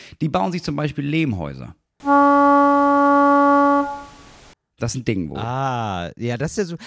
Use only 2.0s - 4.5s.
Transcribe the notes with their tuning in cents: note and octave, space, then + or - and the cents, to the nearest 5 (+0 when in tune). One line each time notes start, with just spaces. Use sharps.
C#4 +40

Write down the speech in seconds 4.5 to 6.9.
Das ist ein Ding wohl. Ah, ja, das ist ja so.